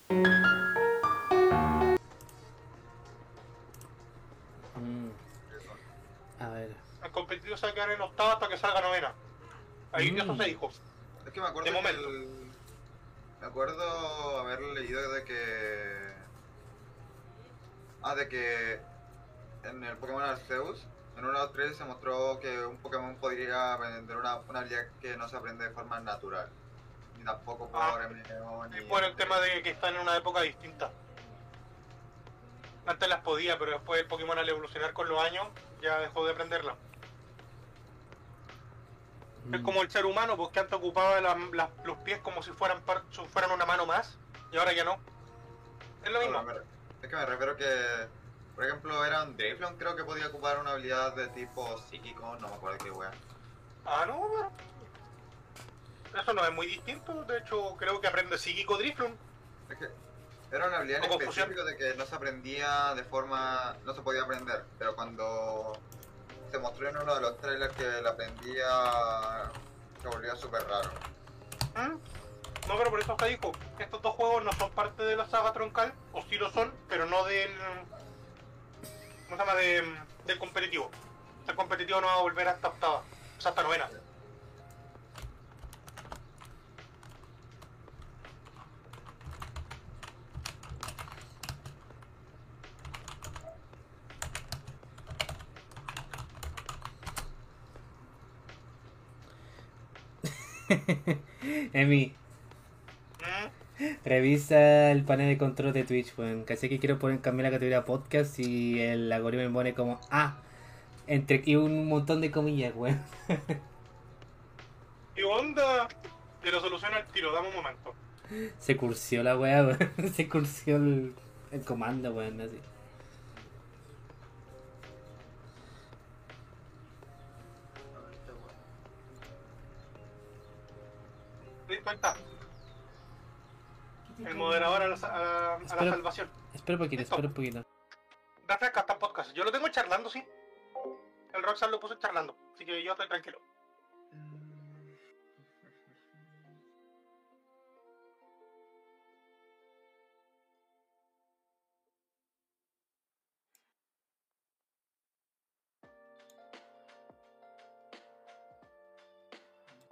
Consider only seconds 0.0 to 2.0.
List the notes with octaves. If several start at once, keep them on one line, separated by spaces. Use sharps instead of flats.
F#3
G#6
F6
A#4
D6
F#4
D#2
F#4